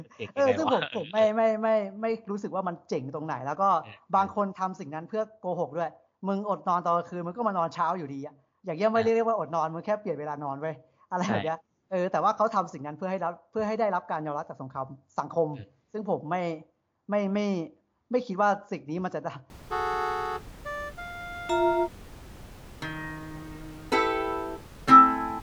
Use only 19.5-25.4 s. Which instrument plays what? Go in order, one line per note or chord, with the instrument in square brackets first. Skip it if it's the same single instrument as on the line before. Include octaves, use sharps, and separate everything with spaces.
[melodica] F#4 G#4 A4
D5
F5
[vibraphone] F4 E5 A#5
[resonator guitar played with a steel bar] D#3
E4 G4 A4 B4
A3 C4 E4 G#5